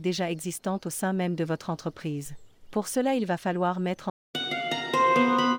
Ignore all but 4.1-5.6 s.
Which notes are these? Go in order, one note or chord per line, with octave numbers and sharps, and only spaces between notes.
F#5
F5
A#5
C5
B3
B5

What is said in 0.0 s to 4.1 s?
déjà existantes au sein même de votre entreprise. Pour cela, il va falloir mettre